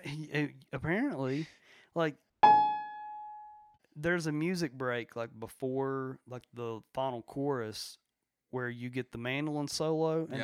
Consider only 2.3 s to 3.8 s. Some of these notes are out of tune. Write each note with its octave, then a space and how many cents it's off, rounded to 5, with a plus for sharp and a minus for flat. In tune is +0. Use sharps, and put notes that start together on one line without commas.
G#5 +30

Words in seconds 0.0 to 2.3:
uh, apparently like